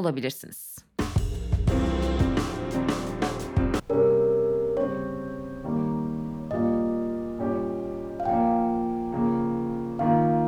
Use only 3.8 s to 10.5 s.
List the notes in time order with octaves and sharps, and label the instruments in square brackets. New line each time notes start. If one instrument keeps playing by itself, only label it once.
[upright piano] C3 G3 C#4 G#4 [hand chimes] A#4
[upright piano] C#3 G3 C4 [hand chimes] C#5
[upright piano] D#3 G3 A#3
[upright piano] A#2 G3 A#3 F4 [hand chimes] D#5
[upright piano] A#2 G3 C#4 G4
[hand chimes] F5
[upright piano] A#2 F3 A#3 [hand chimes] G5
[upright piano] C#3 F3 A#3
[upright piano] D#3 A#3 F4 [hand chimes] F5